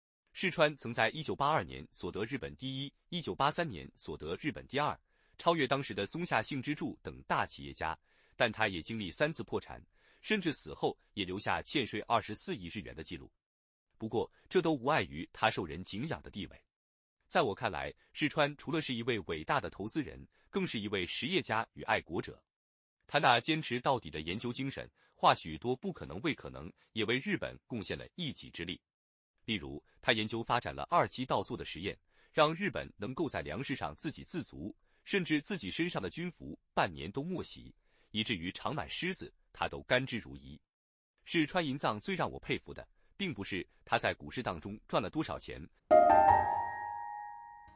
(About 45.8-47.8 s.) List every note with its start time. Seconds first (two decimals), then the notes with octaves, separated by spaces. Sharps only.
45.91 D#5 F5
46.10 G5 A5
46.28 G#5 A#5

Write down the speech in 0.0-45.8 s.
世川曾在一九八二年所得日本第一，一九八三年所得日本第二，超越当时的松下幸之助等大企业家。但他也经历三次破产，甚至死后也留下欠税二十四亿日元的记录。不过，这都无碍于他受人敬仰的地位。在我看来，世川除了是一位伟大的投资人，更是一位实业家与爱国者。他那坚持到底的研究精神，化许多不可能为可能，也为日本贡献了一己之力。例如，他研究发展了二期稻作的实验，让日本能够在粮食上自给自足，甚至自己身上的军服半年都没洗，以至于长满虱子，他都甘之如饴。是川银藏最让我佩服的，并不是他在股市当中赚了多少钱。